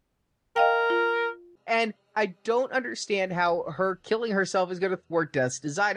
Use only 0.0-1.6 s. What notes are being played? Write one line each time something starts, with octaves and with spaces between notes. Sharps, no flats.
A#4 D#5 F5 G5
F4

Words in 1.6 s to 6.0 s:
And I don't understand how her killing herself is going to thwart Death's design.